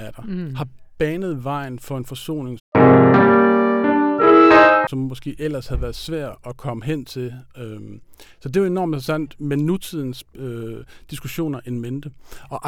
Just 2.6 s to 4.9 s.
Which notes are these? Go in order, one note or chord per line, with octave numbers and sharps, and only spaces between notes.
G#2 C3 F3 A#4 D5
G3 A#3 C#4
D4
E4 G#4 A#4 E6
D#4 C5 D#5 G#5 C6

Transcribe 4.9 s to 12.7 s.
som måske ellers havde været svær at komme hen til. Øhm, så det er jo enormt interessant med nutidens øh, diskussioner en mente. Og